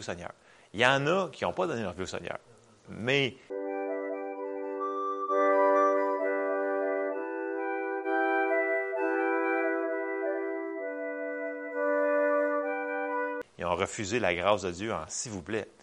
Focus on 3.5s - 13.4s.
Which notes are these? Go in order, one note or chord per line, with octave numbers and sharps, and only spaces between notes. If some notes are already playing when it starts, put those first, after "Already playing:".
Already playing: D4 G4 B4
G5
E5
G5
D4 G4 B4 B5
A5
G5
A5
D6
D4 G4 B4 D6
B5
D6
B5
D4 G4 B4 E5
E5
E4 G4 B4 A5
G5
E4 G4 B4 G5
E5
E4 G4 B4 A5
G5
G5
E5
E4 G4 B4 E5
D5
E5
D4 B4
D4 B4
D4 B4 G5
G5
B5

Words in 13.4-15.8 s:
ils ont refusé la grâce de Dieu en s'il vous plaît.